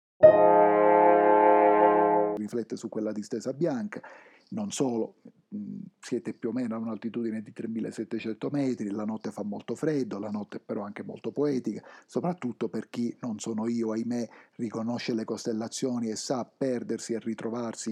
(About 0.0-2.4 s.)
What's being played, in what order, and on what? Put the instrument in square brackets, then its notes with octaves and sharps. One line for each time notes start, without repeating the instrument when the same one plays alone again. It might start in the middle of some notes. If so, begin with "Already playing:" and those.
[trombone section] G#2 F3 [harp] D#5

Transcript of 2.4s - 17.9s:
riflette su quella distesa bianca, non solo, siete più o meno a un'altitudine di 3700 metri, la notte fa molto freddo, la notte però anche molto poetica, soprattutto per chi, non sono io, ahimè, riconosce le costellazioni e sa perdersi e ritrovarsi